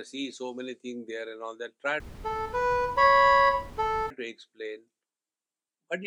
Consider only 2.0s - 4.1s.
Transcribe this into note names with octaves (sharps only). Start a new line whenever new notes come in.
A4
B4
C#5 B5
A4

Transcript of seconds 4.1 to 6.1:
to explain. But